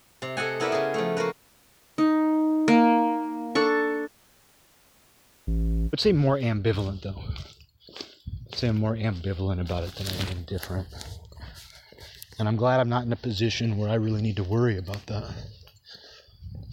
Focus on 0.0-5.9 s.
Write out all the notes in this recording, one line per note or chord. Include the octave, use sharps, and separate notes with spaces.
C3
A4 D#5 F#5 G#5
B3 E4 A#4 B4 D5 E5
C#3 G#4
F3 A3
A#3 F#4 A#4 B4
D#4
A#3
D4 A4 C#6
A1